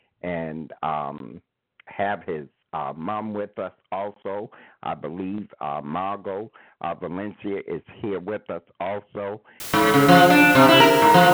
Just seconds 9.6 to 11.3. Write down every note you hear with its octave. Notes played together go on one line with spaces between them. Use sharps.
G#2
C#3
F3
D4
C3
E4
A#4
G#2
F3